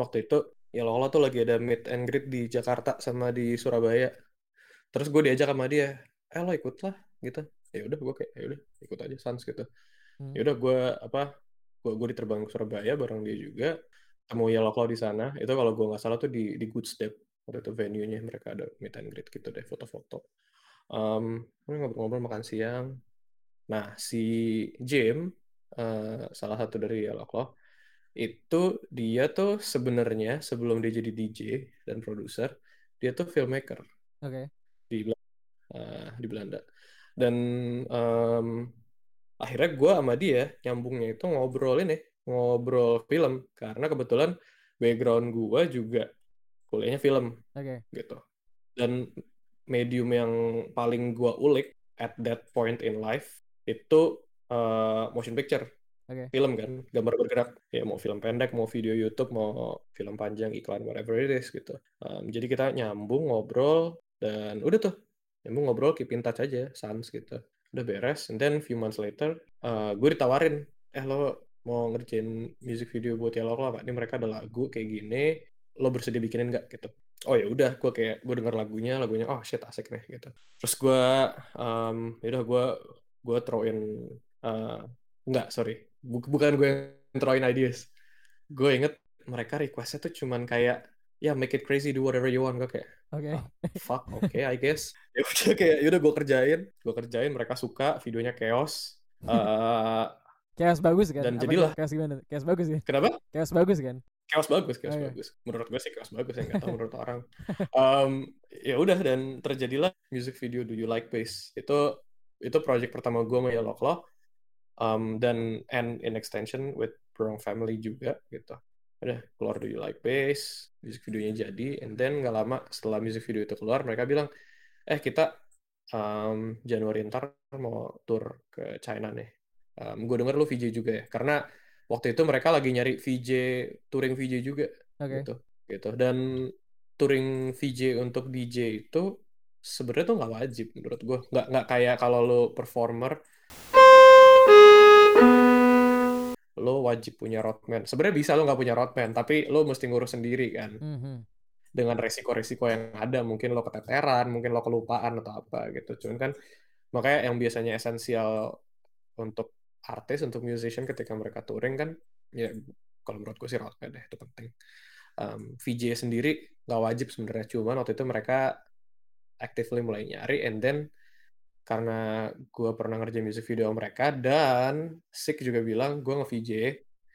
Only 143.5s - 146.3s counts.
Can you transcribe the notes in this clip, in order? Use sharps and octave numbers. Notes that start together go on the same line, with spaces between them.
C5
G#4
B3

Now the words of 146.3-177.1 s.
lo wajib punya roadman. Sebenarnya bisa lo nggak punya roadman, tapi lo mesti ngurus sendiri kan. Mm-hmm. Dengan resiko-resiko yang ada, mungkin lo keteteran, mungkin lo kelupaan atau apa gitu. Cuman kan makanya yang biasanya esensial untuk artis, untuk musician ketika mereka touring kan, ya kalau menurut gue sih role deh itu penting um, VJ sendiri nggak wajib sebenarnya cuman waktu itu mereka actively mulai nyari and then karena gue pernah ngerjain music video mereka dan Sik juga bilang gue nge-VJ